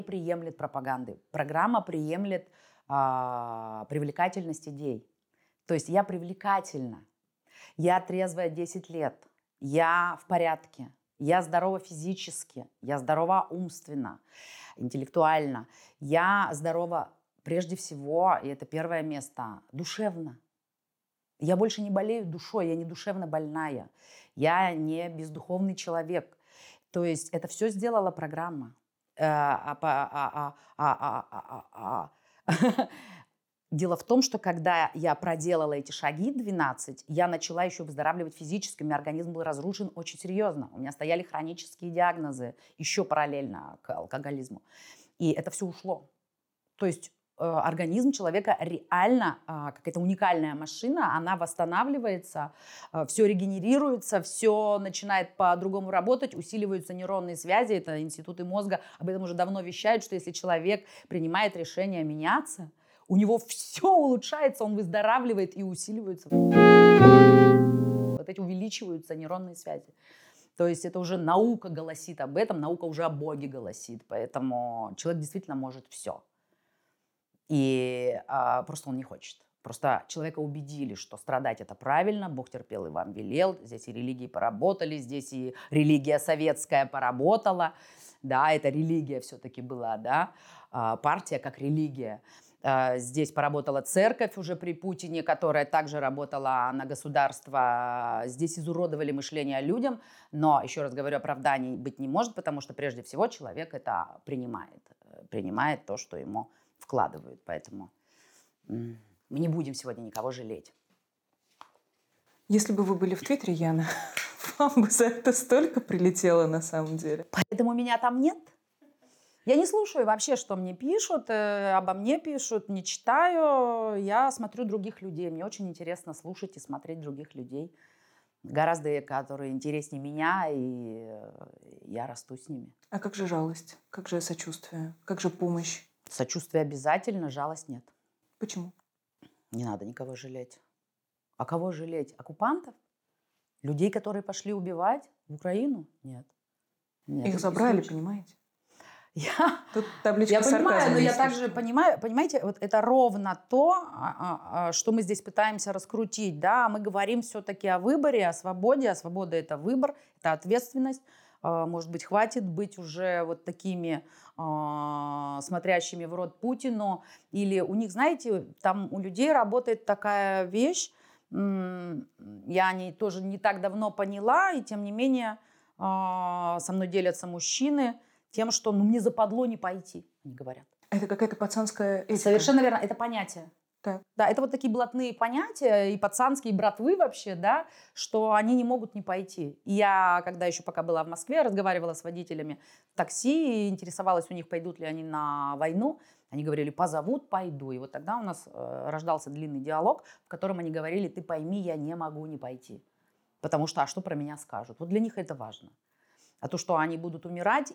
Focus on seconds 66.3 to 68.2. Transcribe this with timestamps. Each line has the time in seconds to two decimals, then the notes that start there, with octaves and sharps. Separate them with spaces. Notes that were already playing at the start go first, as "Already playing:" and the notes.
Already playing: F3 A#3 C#4
66.54 F3 A#3 C#4 G#4
67.00 B2 G#3 C4 G4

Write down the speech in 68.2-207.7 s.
вот эти увеличиваются нейронные связи. То есть это уже наука голосит об этом, наука уже о Боге голосит, поэтому человек действительно может все. И а, просто он не хочет. Просто человека убедили, что страдать это правильно, Бог терпел и вам велел, здесь и религии поработали, здесь и религия советская поработала, да, это религия все-таки была, да, а, партия как религия. А, здесь поработала церковь уже при Путине, которая также работала на государство. Здесь изуродовали мышление людям, но, еще раз говорю, оправданий быть не может, потому что прежде всего человек это принимает, принимает то, что ему вкладывают. Поэтому мы не будем сегодня никого жалеть. Если бы вы были в Твиттере, Яна, вам бы за это столько прилетело на самом деле. Поэтому меня там нет. Я не слушаю вообще, что мне пишут, э, обо мне пишут, не читаю. Я смотрю других людей. Мне очень интересно слушать и смотреть других людей. Гораздо, которые интереснее меня, и э, я расту с ними. А как же жалость? Как же сочувствие? Как же помощь? Сочувствие обязательно, жалость нет. Почему? Не надо никого жалеть. А кого жалеть? Оккупантов? Людей, которые пошли убивать в Украину? Нет. Нет Их забрали, случай. понимаете? Я, Тут табличка я понимаю, но я также понимаю, понимаете, вот это ровно то, а, а, а, что мы здесь пытаемся раскрутить, да, мы говорим все-таки о выборе, о свободе, а свобода это выбор, это ответственность, может быть, хватит быть уже вот такими э, смотрящими в рот Путину. Или у них, знаете, там у людей работает такая вещь, я о ней тоже не так давно поняла, и тем не менее э, со мной делятся мужчины тем, что ну, мне западло не пойти, они говорят. Это какая-то пацанская этика. Совершенно верно, это понятие. Так. Да, это вот такие блатные понятия, и пацанские, и братвы вообще, да, что они не могут не пойти. И я, когда еще пока была в Москве, разговаривала с водителями такси, интересовалась у них, пойдут ли они на войну. Они говорили, позовут, пойду. И вот тогда у нас э, рождался длинный диалог, в котором они говорили, ты пойми, я не могу не пойти. Потому что, а что про меня скажут? Вот для них это важно. А то, что они будут умирать